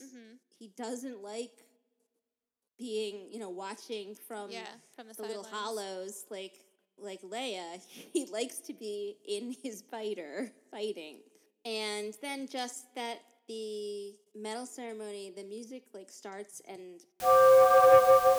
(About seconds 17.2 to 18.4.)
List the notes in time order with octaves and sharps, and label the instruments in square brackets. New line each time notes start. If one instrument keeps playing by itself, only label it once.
[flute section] C5 F#5 D6